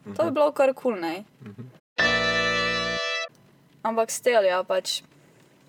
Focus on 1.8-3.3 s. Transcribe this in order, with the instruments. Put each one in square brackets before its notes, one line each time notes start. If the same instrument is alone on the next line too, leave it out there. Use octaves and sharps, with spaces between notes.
[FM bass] A#1 [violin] B4 D5 [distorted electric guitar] E5 [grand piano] A6